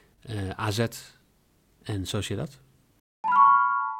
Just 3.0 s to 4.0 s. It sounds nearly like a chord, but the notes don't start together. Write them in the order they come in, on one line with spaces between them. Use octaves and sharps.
A5 B5 F6 C#6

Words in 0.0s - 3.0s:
AZ en Sociedad.